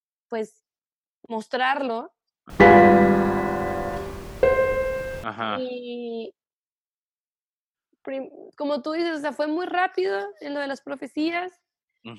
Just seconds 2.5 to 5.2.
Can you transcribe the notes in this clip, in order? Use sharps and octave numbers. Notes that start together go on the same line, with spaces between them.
G#1 G3 F4 B4 G#5 B6
C5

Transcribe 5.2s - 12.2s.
Y como tú dices, o sea, fue muy rápido en lo de las profecías.